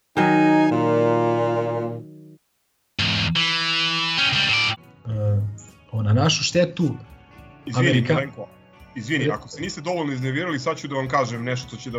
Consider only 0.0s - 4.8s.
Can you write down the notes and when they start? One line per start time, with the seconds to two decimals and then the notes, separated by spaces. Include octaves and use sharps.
0.17 D#3 F#3 D#4 G#5
0.71 A#2
2.99 E2 G#2
3.36 E3
4.17 C#4 G4
4.33 C#2 G3
4.49 A2 D5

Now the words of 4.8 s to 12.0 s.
a, na našu štetu. Izvini, Amerika... Milenko, izvini, ako se niste dovoljno iznevirali, sad ću da vam kažem nešto što će da